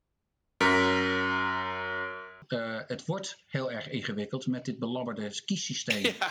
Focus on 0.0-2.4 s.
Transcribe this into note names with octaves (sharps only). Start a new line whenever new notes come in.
F#2 A#4 B6